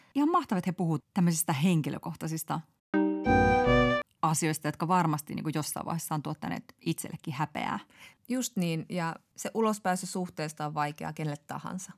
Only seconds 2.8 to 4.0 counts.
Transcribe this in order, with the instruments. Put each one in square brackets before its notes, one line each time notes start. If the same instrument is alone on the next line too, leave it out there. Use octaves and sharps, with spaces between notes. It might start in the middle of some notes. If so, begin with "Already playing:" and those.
[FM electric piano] G3 [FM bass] D#4
[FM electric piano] A1 F#2 [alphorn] B3 [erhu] G5
[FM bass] G1 [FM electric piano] B2 [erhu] D5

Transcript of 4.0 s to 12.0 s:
asioista, jotka varmasti niin kuin jossain vaiheessa on tuottaneet itsellekin häpeää. Just niin, ja se ulospääsy suhteesta on vaikeaa kenelle tahansa.